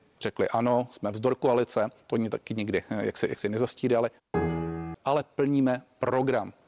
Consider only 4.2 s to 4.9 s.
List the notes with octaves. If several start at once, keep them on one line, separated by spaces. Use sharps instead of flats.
E2 G#4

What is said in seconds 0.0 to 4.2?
řekli ano, jsme vzdor koalice, to oni taky nikdy, eh, jak si, jak si nezastírali,